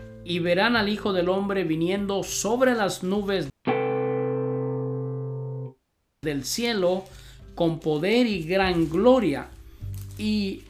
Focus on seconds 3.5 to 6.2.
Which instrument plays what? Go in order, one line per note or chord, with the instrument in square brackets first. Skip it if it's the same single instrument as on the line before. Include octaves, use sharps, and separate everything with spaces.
[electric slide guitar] C3 A4 B4 G5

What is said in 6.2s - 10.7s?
del cielo con poder y gran gloria, y